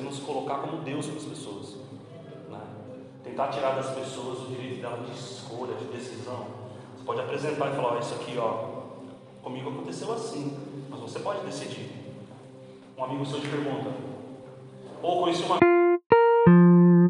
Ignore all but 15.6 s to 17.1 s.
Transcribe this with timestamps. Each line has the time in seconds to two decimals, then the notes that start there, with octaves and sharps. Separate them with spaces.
15.62 F4
16.12 A#4
16.47 F3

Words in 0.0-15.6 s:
é nos colocar como Deus para as pessoas. Tentar tirar das pessoas o direito dela de escolha, de decisão. Você pode apresentar e falar: oh, Isso aqui, ó, comigo aconteceu assim, mas você pode decidir. Um amigo seu te pergunta: Ou conheci uma